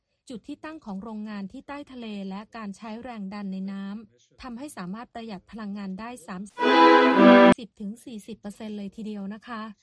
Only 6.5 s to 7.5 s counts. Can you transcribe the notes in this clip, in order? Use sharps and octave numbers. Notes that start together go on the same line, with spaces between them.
C4 E4 G#4 B4
G3 B3 E4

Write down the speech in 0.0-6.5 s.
จุดที่ตั้งของโรงงานที่ใต้ทะเลและการใช้แรงดันในน้ำทำให้สามารถประหยัดพลังงานได้